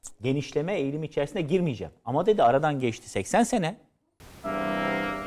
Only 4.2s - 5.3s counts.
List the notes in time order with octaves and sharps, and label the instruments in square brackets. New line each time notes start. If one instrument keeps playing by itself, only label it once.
[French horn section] E2 C3 [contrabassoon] G2 [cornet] A#3 [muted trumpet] E5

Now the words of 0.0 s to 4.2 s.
genişleme eğilimi içerisine girmeyeceğim. Ama dedi aradan geçti 80 sene.